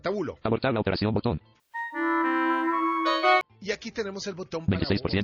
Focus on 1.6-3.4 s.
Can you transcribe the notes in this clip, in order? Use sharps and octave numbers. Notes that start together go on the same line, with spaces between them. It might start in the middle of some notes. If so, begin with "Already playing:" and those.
A#5
D4 E4
C4
C#6
B4 C#5 D#5
F#4 D#5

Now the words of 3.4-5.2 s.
Y aquí tenemos el botón para 26%.